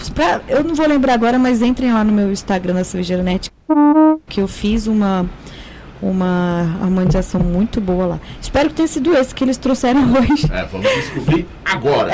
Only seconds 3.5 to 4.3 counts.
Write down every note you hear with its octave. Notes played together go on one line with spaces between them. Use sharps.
D#4
D4
D#4